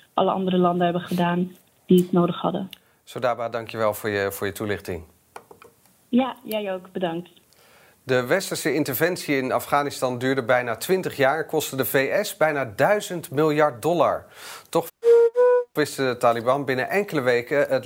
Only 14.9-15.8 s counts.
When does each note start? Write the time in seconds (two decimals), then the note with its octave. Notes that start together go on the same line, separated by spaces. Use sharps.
15.04 A#4
15.36 B4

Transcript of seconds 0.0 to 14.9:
alle andere landen hebben gedaan die het nodig hadden. Sodaba, dankjewel voor je, voor je toelichting. Ja, jij ook. Bedankt. De westerse interventie in Afghanistan duurde bijna 20 jaar en kostte de VS bijna 1000 miljard dollar. Toch